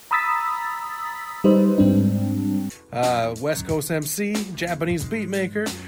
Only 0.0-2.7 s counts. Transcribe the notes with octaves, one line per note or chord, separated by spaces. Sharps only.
A#5 B5 D#6 E6 A6 B6
G3 D#4 B4 C5
G#2 G3 C4 D4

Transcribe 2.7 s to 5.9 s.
uh, West Coast MC, Japanese beatmaker,